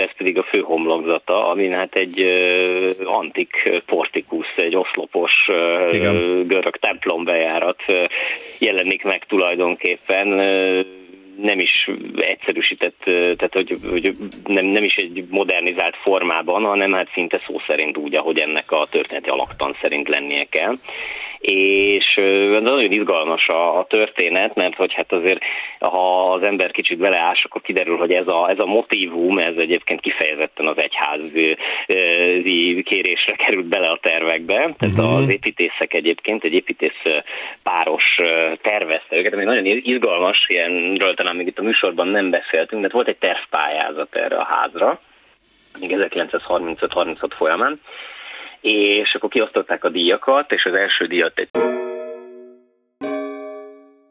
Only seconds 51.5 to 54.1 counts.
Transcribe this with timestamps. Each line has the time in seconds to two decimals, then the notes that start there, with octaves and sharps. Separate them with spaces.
51.55 B3 F#4 A#4 D#5
53.01 C#4 G#4 D#5